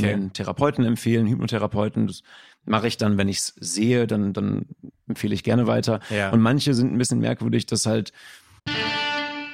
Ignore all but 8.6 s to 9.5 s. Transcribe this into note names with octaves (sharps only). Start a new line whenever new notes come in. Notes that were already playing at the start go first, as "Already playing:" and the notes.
D4
A3
D4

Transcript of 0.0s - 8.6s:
du mir einen Therapeuten empfehlen, Hypnotherapeuten? Das mache ich dann, wenn ich es sehe, dann, dann empfehle ich gerne weiter. Ja. Und manche sind ein bisschen merkwürdig, dass halt